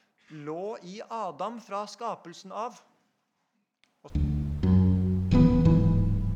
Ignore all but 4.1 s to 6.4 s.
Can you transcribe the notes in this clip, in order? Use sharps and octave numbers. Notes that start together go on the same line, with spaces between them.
D2
F#2
D1 D#3 E3 B3
D1 G#2 E3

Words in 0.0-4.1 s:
lå i Adam fra skapelsen av. Og